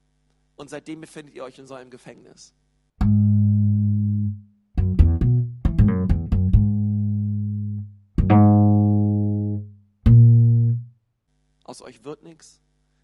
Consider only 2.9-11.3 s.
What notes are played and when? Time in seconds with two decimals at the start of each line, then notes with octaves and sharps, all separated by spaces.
3.01 G#2
4.77 F#2
4.99 E2
5.21 B2
5.65 E3
5.78 G#2
5.88 F#2
6.09 E2
6.32 F#2
6.53 G#2
8.18 F#2
8.30 G#2
10.06 A#2